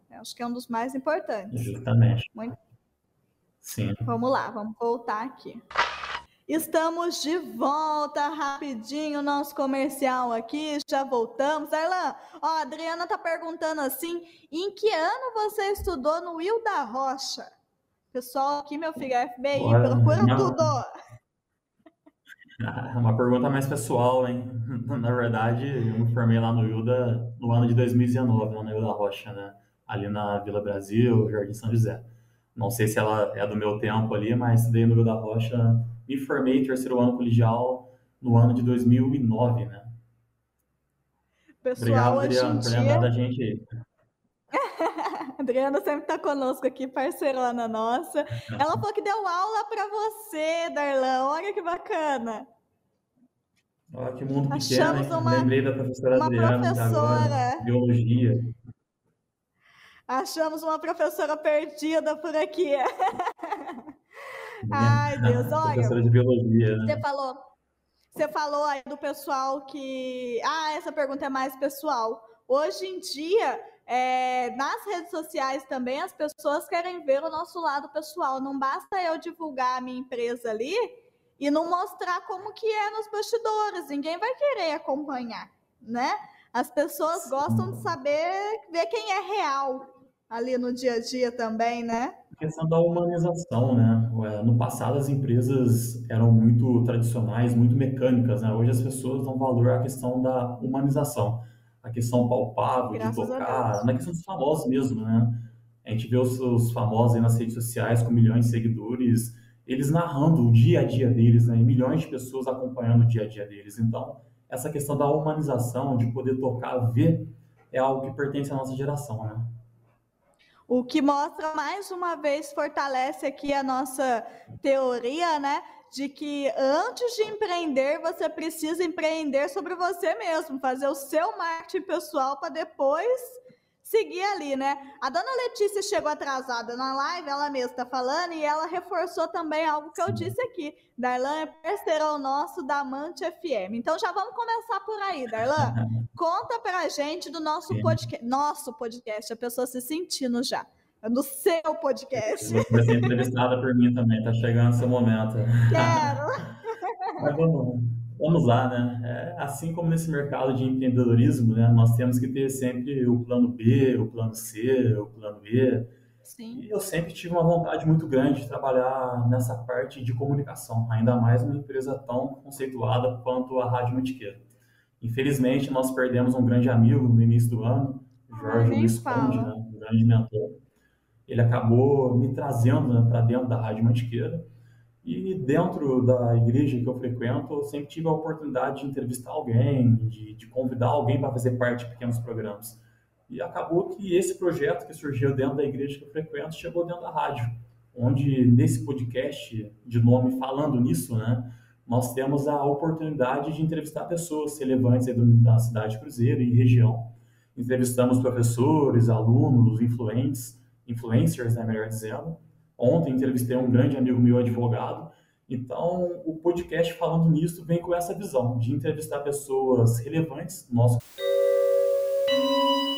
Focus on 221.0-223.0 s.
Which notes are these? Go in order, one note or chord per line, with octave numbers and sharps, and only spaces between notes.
G4 B4 C#5 D6
C4 C#4 B5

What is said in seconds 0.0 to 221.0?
Eu acho que é um dos mais importantes. Justamente. Muito... Sim. Vamos lá, vamos voltar aqui. Estamos de volta rapidinho, nosso comercial aqui, já voltamos. Erlan, ó, a Adriana tá perguntando assim, em que ano você estudou no Will da Rocha? Pessoal aqui, meu filho, é FBI, Olha, procura não. tudo. Ah, uma pergunta mais pessoal, hein? Na verdade, eu me formei lá no Wilda no ano de 2019, lá no Wilda Rocha, né? Ali na Vila Brasil, Jardim São José. Não sei se ela é do meu tempo ali, mas estudei no Wilda Rocha me formei em terceiro ano colegial no ano de 2009, né? Pessoal, Obrigado, Adriana, por lembrar da gente aí. Adriana sempre está conosco aqui, parceirona nossa. Ela falou que deu aula para você, Darlan. Olha que bacana. Olha que mundo pequeno, Achamos uma, Lembrei da professora uma Adriana, professora. Agora, biologia. Achamos uma professora perdida por aqui. Ai, Deus, olha. Professora de biologia, né? Você falou, você falou aí do pessoal que. Ah, essa pergunta é mais pessoal. Hoje em dia, é, nas redes sociais também, as pessoas querem ver o nosso lado pessoal. Não basta eu divulgar a minha empresa ali e não mostrar como que é nos bastidores. Ninguém vai querer acompanhar, né? As pessoas gostam de saber, ver quem é real ali no dia a dia também, né? A questão da humanização, né? No passado as empresas eram muito tradicionais, muito mecânicas, né? Hoje as pessoas dão valor à questão da humanização, a questão palpável, Graças de tocar, na questão dos famosos mesmo, né? A gente vê os, os famosos aí nas redes sociais com milhões de seguidores, eles narrando o dia a dia deles, né? E milhões de pessoas acompanhando o dia a dia deles. Então, essa questão da humanização, de poder tocar, ver, é algo que pertence à nossa geração, né? O que mostra mais uma vez, fortalece aqui a nossa teoria, né? De que antes de empreender, você precisa empreender sobre você mesmo, fazer o seu marketing pessoal para depois seguir ali, né? A dona Letícia chegou atrasada na live, ela mesma está falando, e ela reforçou também algo que eu disse aqui. Darlan é parceirão nosso da Amante FM. Então já vamos começar por aí, Darlan. Conta pra gente do nosso podcast. Nosso podcast, a pessoa se sentindo já. Do seu podcast. Você vai ser entrevistada por mim também, tá chegando seu momento. Quero! Mas vamos, vamos lá, né? É, assim como nesse mercado de empreendedorismo, né, nós temos que ter sempre o plano B, o plano C, o plano E. Sim. E eu sempre tive uma vontade muito grande de trabalhar nessa parte de comunicação, ainda mais numa empresa tão conceituada quanto a Rádio Mantiqueira. Infelizmente, nós perdemos um grande amigo no início do ano, Jorge ah, Luiz Conde, né, um grande mentor. Ele acabou me trazendo né, para dentro da Rádio Mantiqueira e dentro da igreja que eu frequento, eu sempre tive a oportunidade de entrevistar alguém, de, de convidar alguém para fazer parte de pequenos programas. E acabou que esse projeto que surgiu dentro da igreja que eu frequento chegou dentro da rádio, onde nesse podcast de nome falando nisso, né, nós temos a oportunidade de entrevistar pessoas relevantes da cidade de Cruzeiro e região. Entrevistamos professores, alunos, influentes, influencers, né, melhor dizendo, Ontem entrevistei um grande amigo meu, advogado, Então, o podcast falando nisso vem com essa visão de entrevistar pessoas relevantes no nosso